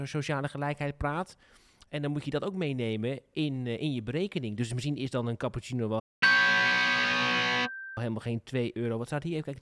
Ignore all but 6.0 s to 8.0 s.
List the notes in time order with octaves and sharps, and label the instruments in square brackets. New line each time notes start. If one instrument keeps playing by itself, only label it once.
[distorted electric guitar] B3 C#5 [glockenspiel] G6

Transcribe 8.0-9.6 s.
helemaal geen 2 euro. Wat staat hier? Even kijken,